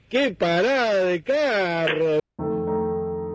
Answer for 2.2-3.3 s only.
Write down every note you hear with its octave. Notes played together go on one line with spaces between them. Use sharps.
F2 D#3 A3 D#4
D#3 A3 D#4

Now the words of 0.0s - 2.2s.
¡Qué parada de carro!